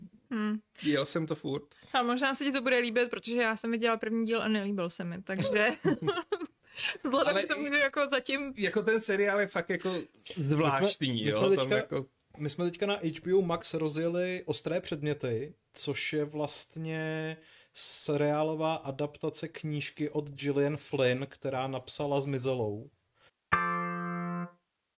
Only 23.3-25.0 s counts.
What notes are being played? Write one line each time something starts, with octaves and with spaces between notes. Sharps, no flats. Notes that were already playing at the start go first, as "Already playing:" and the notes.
F3 A4 C5 D6